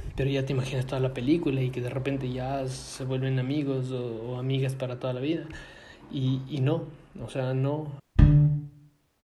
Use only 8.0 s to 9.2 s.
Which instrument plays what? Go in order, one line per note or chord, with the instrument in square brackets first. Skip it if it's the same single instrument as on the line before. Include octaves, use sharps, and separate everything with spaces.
[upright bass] D3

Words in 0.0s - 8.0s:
pero ya te imaginas toda la película y que de repente ya se vuelven amigos o amigas para toda la vida. Y, y no, o sea, no.